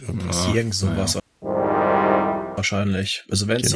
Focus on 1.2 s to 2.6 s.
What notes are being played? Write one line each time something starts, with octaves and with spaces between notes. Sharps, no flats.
C2 F2 G#2 C3 D#3 G3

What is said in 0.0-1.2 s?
Irgendwas. Ja, Irgend sowas ja.